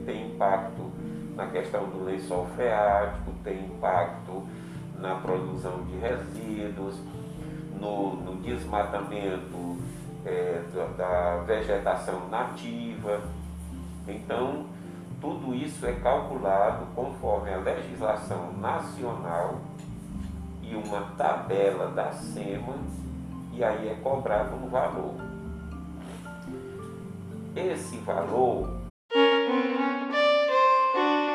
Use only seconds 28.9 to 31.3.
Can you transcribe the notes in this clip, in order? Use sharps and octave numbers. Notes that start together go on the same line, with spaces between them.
C#4 A#4
B3 C4
C#4
D5
C5
D4 F#4